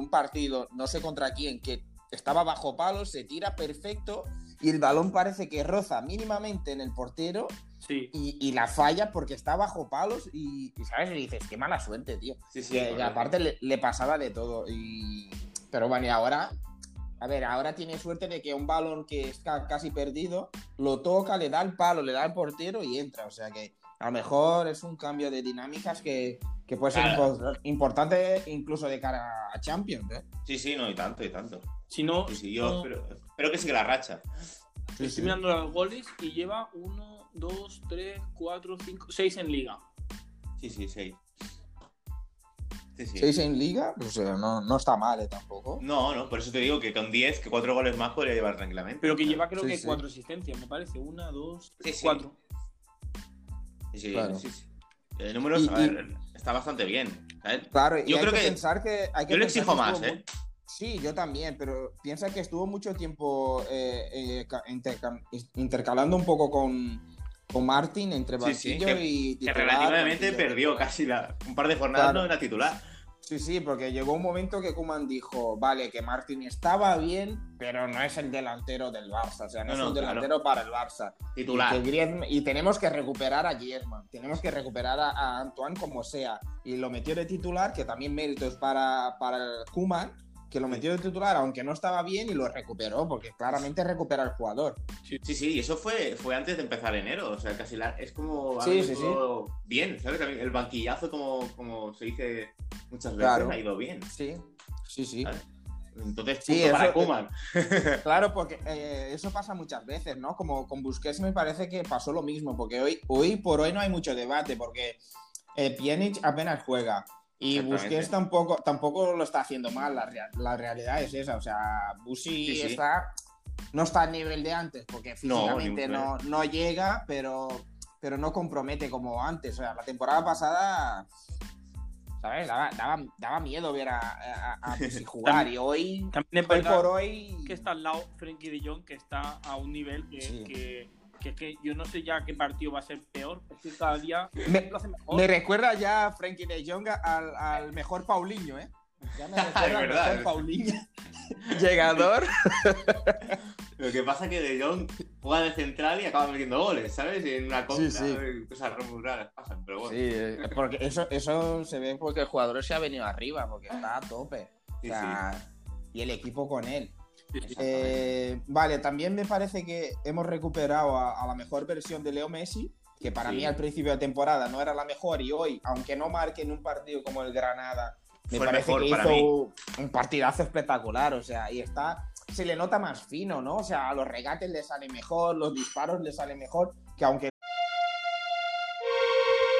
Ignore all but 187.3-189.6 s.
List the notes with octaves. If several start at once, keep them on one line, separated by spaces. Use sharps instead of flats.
F5
A#4 C5 C#6